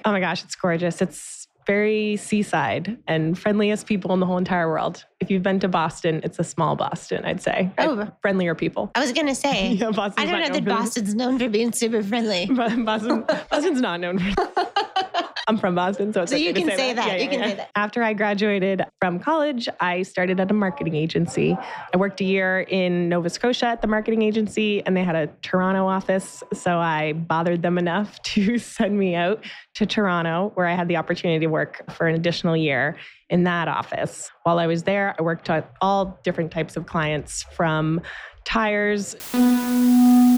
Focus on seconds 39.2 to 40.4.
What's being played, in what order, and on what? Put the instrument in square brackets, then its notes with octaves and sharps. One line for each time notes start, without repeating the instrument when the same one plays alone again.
[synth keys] B3